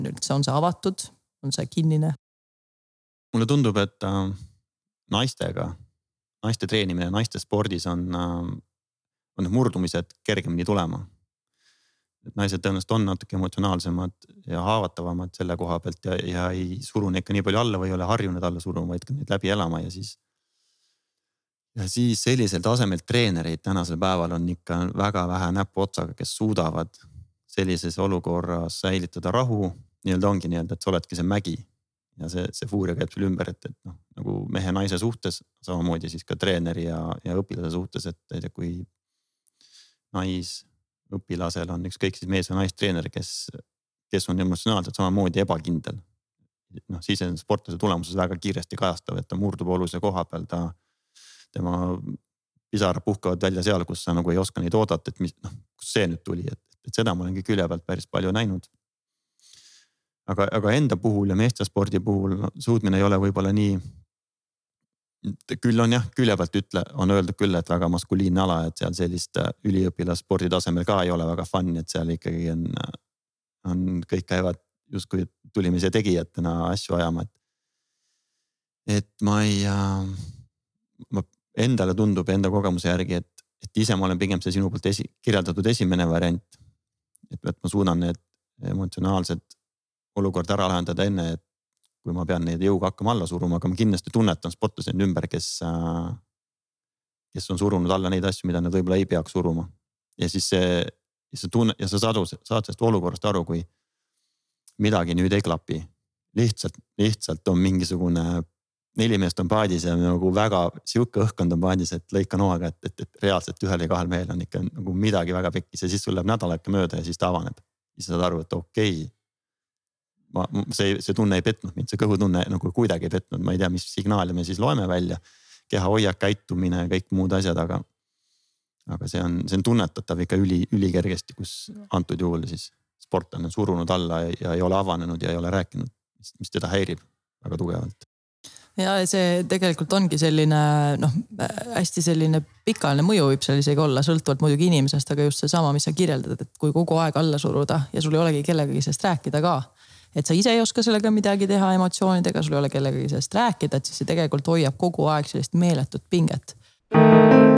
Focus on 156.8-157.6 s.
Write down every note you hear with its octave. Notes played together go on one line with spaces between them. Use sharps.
D#3 A3
D#3
C4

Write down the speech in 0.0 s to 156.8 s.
üldse, on see avatud, on see kinnine? mulle tundub, et äh, naistega, naiste treenimine naiste spordis on äh,, on need murdumised kergemini tulema. Et naised tõenäoliselt on natuke emotsionaalsemad ja haavatavamad selle koha pealt ja, ja ei suru neid ka nii palju alla või ei ole harjunud alla suruma, vaid ka neid läbi elama ja siis ja siis sellisel tasemel treenereid tänasel päeval on ikka väga vähe näpuotsaga, kes suudavad sellises olukorras säilitada rahu. nii-öelda ongi nii-öelda, et sa oledki see mägi ja see, see fuuria käib sul ümber, et, et noh, nagu mehe-naise suhtes, samamoodi siis ka treeneri ja, ja õpilase suhtes, et, et kui naisõpilasel on ükskõik siis mees või naistreener, kes, kes on emotsionaalselt samamoodi ebakindel. noh, siis on sportlase tulemuses väga kiiresti kajastav, et ta murdub olulise koha peal, ta tema pisarad puhkavad välja seal, kus sa nagu ei oska neid oodata, et mis noh, kust see nüüd tuli, et, et seda ma olen ka külje pealt päris palju näinud. aga, aga enda puhul ja meestespordi puhul no, suutmine ei ole võib-olla nii. Küll on jah, külje pealt ütle, on öeldud küll, et väga maskuliinne ala, et seal sellist äh, üliõpilasspordi tasemel ka ei ole väga fun, et seal ikkagi on, on, kõik käivad justkui tulimise tegijatena asju ajama, et. et ma ei äh,, ma endale tundub enda kogemuse järgi, et, et ise ma olen pigem see sinu poolt esi, kirjeldatud esimene variant. et, et ma suudan need emotsionaalsed olukorda ära lahendada enne, et kui ma pean neid jõuga hakkama alla suruma, aga ma kindlasti tunnetan sportlasi enda ümber, kes, kes on surunud alla neid asju, mida nad võib-olla ei peaks suruma. ja siis see, see tunne ja sa saad, saad sellest olukorrast aru, kui midagi nüüd ei klapi. lihtsalt, lihtsalt on mingisugune neli meest on paadis ja nagu väga sihuke õhkkond on paadis, et lõika noaga, et, et, et reaalselt ühel või kahel mehel on ikka nagu midagi väga pekkis ja siis sul läheb nädal aega mööda ja siis ta avaneb. siis saad aru, et okei okay, ma, see, see tunne ei petnud mind, see kõhutunne nagu kuidagi ei petnud, ma ei tea, mis signaale me siis loeme välja. keha hoiak, käitumine, kõik muud asjad, aga. aga see on, see on tunnetatav ikka üli, ülikergesti, kus antud juhul siis sportlane on surunud alla ja, ei ole avanenud ja ei ole rääkinud, mis teda häirib väga tugevalt ja see tegelikult ongi selline noh, hästi selline pikaajaline mõju võib seal isegi olla, sõltuvalt muidugi inimesest, aga just seesama, mis sa kirjeldad, et kui kogu aeg alla suruda ja sul ei olegi kellegagi sellest rääkida ka et sa ise ei oska sellega midagi teha emotsioonidega, sul ei ole kellegagi sellest rääkida, et siis see tegelikult hoiab kogu aeg sellist meeletut pinget.